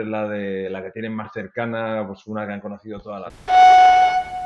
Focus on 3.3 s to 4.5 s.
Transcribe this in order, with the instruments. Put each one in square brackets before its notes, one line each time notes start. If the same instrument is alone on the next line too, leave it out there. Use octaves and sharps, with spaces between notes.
[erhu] F#5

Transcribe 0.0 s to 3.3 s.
es la de la que tienen más cercana, pues una que han conocido toda la